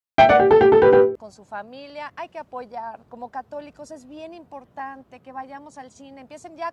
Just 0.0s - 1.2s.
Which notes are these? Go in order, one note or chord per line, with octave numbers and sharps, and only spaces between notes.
E5 G5
D5 F#5
G4
A4
G4
A4
G4 B4
G4 B4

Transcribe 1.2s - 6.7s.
con su familia, hay que apoyar. Como católicos es bien importante que vayamos al cine, empiecen ya a